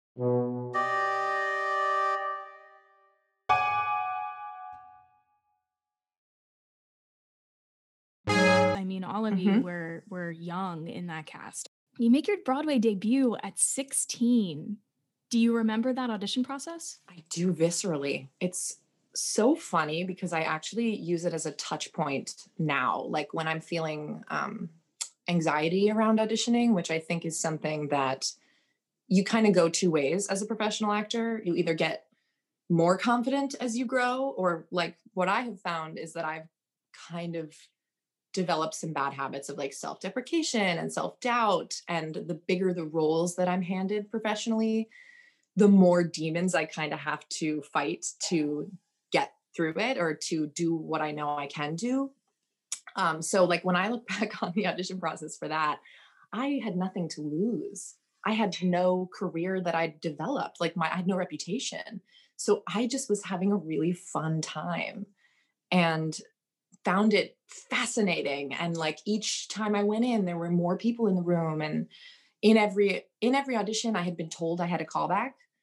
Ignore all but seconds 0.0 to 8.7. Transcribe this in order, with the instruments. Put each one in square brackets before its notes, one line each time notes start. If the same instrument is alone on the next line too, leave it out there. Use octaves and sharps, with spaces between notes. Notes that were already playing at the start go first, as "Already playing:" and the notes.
[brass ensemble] B2
[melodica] G4 D5 D#5
[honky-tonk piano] F#5 G#5 D6
[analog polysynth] G#2 G#4 G#5 [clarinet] F#3